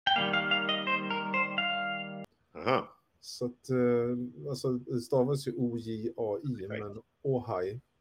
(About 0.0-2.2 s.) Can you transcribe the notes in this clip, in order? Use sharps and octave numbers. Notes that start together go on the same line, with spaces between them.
G5
D#3 G3 A#3 F5
F5
F5
D#5
C5
A#4
C5
F5